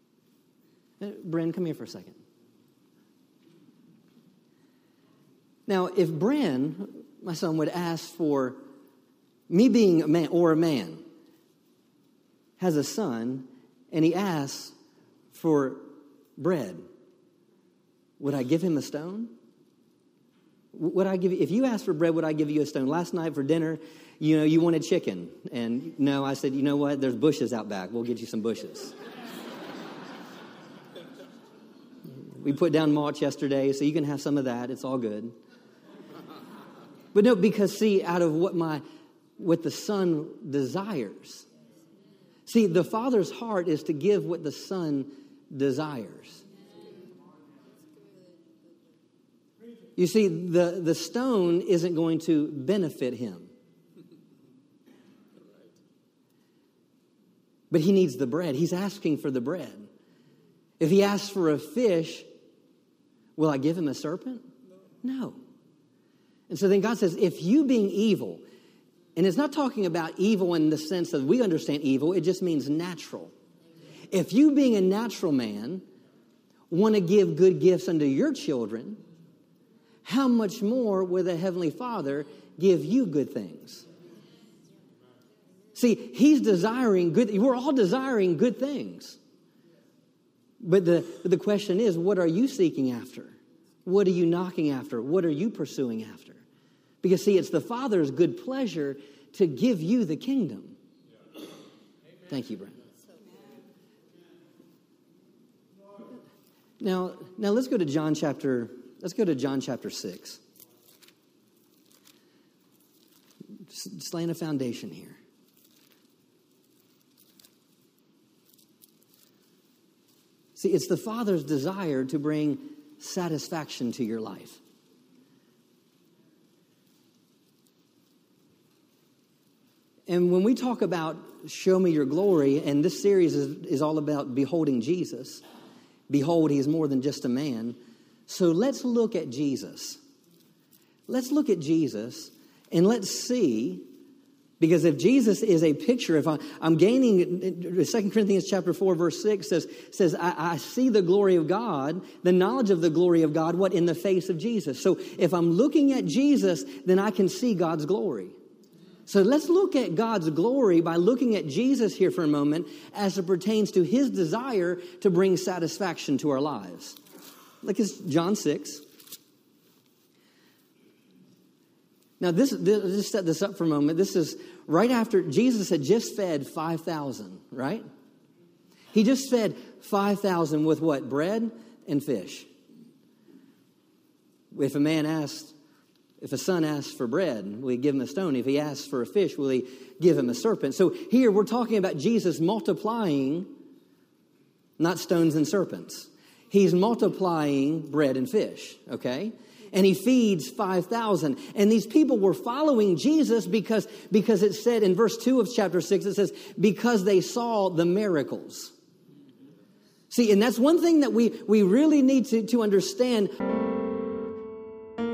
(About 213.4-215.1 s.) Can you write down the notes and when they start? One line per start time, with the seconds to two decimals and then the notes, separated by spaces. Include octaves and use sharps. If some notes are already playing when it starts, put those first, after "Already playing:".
Already playing: G3 A#3 C4 A4
213.49 A3
214.98 A#3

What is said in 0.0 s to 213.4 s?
uh, Bren, come here for a second. Now, if Bren, my son, would ask for me being a man or a man, has a son and he asks for bread, would I give him a stone? Would I give if you asked for bread, would I give you a stone? Last night for dinner, you know, you wanted chicken. And no, I said, you know what? There's bushes out back. We'll get you some bushes. we put down mulch yesterday, so you can have some of that. It's all good. But no, because see, out of what my what the son desires. See, the father's heart is to give what the son desires. You see, the, the stone isn't going to benefit him. But he needs the bread. He's asking for the bread. If he asks for a fish, will I give him a serpent? No. And so then God says, if you being evil, and it's not talking about evil in the sense that we understand evil, it just means natural. If you, being a natural man, want to give good gifts unto your children, how much more will the Heavenly Father give you good things? See, He's desiring good, we're all desiring good things. But the, the question is, what are you seeking after? What are you knocking after? What are you pursuing after? Because, see, it's the Father's good pleasure to give you the kingdom. Thank you, Brent. Now, now let's go to John chapter, let's go to John chapter 6. Just laying a foundation here. See, it's the Father's desire to bring satisfaction to your life. And when we talk about show me your glory, and this series is, is all about beholding Jesus, behold, he is more than just a man. So let's look at Jesus. Let's look at Jesus and let's see because if Jesus is a picture, if I, am gaining, 2 Corinthians chapter 4, verse 6 says, says I, I, see the glory of God, the knowledge of the glory of God, what? In the face of Jesus. So if I'm looking at Jesus, then I can see God's glory. So let's look at God's glory by looking at Jesus here for a moment as it pertains to his desire to bring satisfaction to our lives. Look at John 6. Now, this, this, just set this up for a moment. This is right after Jesus had just fed 5,000, right? He just fed 5,000 with what? Bread and fish. If a man asked, if a son asks for bread, will he give him a stone? If he asks for a fish, will he give him a serpent? So here we're talking about Jesus multiplying not stones and serpents. He's multiplying bread and fish, okay? And he feeds 5,000. And these people were following Jesus because, because it said in verse 2 of chapter 6, it says, because they saw the miracles. See, and that's one thing that we, we really need to, to understand.